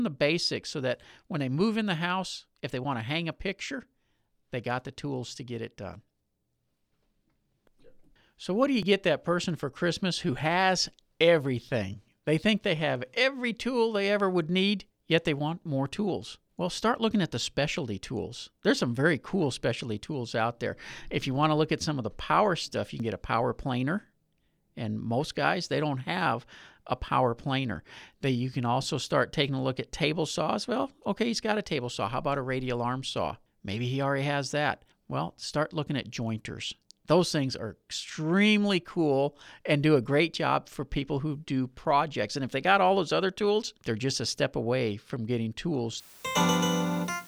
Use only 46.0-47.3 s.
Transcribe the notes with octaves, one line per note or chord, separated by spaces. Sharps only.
C5
G2 F3 B3 D4 B4
B4
B4
F4